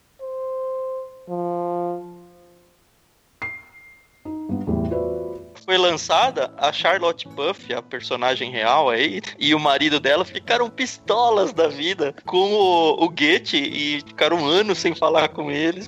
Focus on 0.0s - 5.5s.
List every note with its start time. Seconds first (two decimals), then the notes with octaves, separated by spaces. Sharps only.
0.21 C5
1.29 F3
3.42 C7
4.25 D#4
4.49 G2 B3
4.67 E2 A2 G3
4.90 F4 F#4 B4 C5 D5 E5